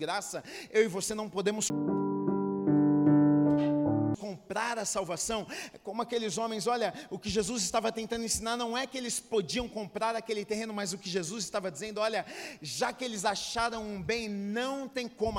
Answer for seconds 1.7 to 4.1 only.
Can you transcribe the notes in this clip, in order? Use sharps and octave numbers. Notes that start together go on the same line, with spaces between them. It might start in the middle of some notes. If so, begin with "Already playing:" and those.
Already playing: D3 G3 A#3
G3
G3
D3
D3
D4
A2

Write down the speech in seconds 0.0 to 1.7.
graça, eu e você não podemos